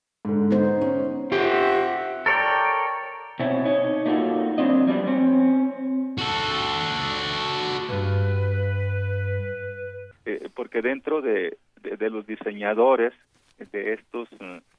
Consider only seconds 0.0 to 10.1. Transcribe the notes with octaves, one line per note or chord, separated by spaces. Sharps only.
G#2 D3
B3 D#4 C5
C#4
C4 F4 G4 E5 F#5
A4 A#4 C#5 D5 G5
B2 C4 C#4 E4
D#4 C#5 D#5
A3 A#3 D#4 F4 F#4 A4
F#3 C4 D4 D#5
F3 G3 B3 D4
C4 C#4
F#4 A4
C2 G2 B4